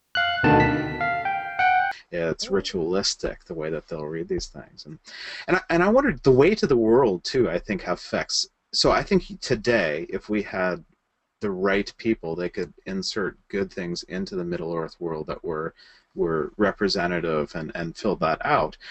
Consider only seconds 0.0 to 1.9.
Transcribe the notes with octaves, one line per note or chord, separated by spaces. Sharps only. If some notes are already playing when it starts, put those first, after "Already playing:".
F5 F#6
D2 B2 D3 D#3 A5
B6
F5
G5
F#5 G5